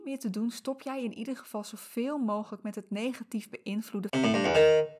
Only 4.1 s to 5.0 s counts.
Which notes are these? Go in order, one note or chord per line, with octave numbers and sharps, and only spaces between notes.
C3
A2
G2
E2
D#3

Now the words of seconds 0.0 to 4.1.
meer te doen, stop jij in ieder geval zoveel mogelijk met het negatief beïnvloeden